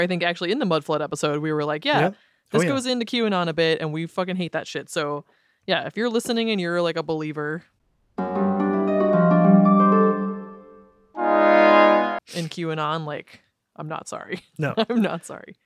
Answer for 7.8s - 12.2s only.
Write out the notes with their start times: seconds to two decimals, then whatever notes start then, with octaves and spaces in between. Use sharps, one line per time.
8.18 F#2
8.35 G2
8.60 D4
8.73 E4
8.87 D#5
9.00 F#4
9.13 F3
9.31 D4
9.44 G3
9.65 D6
9.79 C5
9.92 A4
11.18 G#3 B3 D#4 F4 D5 G#5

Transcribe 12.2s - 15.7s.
in QAnon, like I'm not sorry. No. I'm not sorry.